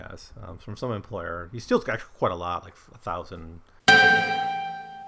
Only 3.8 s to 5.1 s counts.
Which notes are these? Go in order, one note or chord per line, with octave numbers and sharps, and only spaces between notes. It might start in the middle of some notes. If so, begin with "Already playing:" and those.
G5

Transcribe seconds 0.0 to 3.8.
has um, from some employer, he steals actually quite a lot, like a thousand